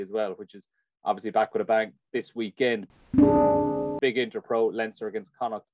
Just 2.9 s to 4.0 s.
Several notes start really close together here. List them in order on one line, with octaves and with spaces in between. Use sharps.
C4 D4 G#4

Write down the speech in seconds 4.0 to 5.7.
Big Interpro Leinster against Connacht